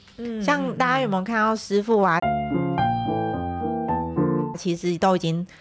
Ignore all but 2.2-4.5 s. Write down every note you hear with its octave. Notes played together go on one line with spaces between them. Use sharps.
D2 F5
C#3 F3
A#1 G5
A2 E3 A3
F2
E3 A#3
E2 A5
D3 F3 A#3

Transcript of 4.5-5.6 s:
其实都已经